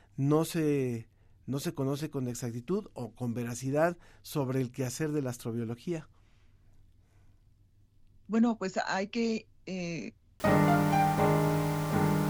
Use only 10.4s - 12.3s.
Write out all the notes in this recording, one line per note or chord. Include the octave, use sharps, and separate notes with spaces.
G1 G2 D#3 G#3 D4 D#5
F5
G5
G1 G2 D#3 G#3 D4
G1 G2 D#3 G#3 D4